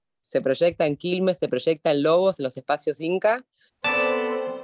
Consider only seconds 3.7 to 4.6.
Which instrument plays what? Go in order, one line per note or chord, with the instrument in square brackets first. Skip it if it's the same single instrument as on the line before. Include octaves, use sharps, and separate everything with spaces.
[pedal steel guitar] B3 A4 [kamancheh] C4 C5 [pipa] D5 [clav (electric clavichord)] A5